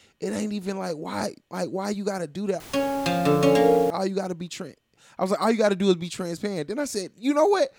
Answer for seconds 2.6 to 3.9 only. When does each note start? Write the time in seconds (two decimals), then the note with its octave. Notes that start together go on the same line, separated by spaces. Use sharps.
2.73 C#4
3.06 F3
3.25 D3
3.43 C#4
3.55 A#3